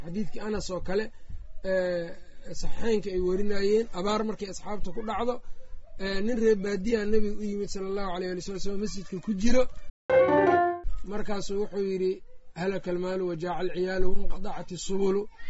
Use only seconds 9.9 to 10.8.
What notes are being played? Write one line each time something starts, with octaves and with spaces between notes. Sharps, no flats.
C5
F#4
D4
G4
F4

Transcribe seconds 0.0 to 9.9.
Xadiidkii anas oo kale saxiixeynka ay warinayeen abaar markay asxaabta ku dhacdo nin reer baadiyaha nebiga u yimid sala allahu aleyh ali sala slam masjidka ku jiro.